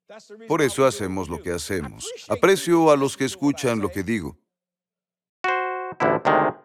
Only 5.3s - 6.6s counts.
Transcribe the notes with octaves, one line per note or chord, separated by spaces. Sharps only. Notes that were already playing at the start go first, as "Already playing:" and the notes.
F#4 C5
A1 D2 D3 E4
D2 C3 D#3 G#3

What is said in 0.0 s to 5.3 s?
Por eso hacemos lo que hacemos. Aprecio a los que escuchan lo que digo.